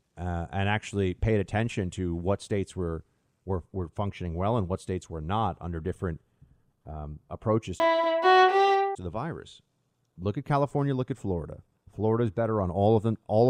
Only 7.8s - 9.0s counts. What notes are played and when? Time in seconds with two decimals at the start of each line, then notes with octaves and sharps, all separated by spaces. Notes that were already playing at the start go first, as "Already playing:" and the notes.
Already playing: E4
8.23 F#4
8.51 G4